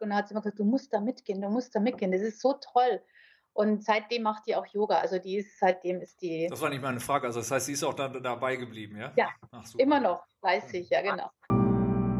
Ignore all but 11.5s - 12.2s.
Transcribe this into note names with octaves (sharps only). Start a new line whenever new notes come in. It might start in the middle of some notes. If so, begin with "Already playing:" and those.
Already playing: B1 A2 G3 D6